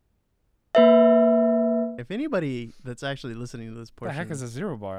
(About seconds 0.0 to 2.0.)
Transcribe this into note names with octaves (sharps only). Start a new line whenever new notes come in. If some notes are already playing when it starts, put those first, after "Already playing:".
A#3 B4 E5